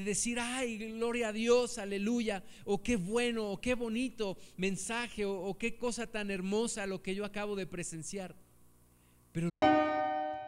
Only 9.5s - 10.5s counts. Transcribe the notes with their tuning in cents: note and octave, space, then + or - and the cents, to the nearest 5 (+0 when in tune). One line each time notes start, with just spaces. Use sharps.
D#4 -30 F#5 +40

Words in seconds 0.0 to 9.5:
decir, ay, gloria a Dios, aleluya, o qué bueno, o qué bonito mensaje, o, qué cosa tan hermosa lo que yo acabo de presenciar. Pero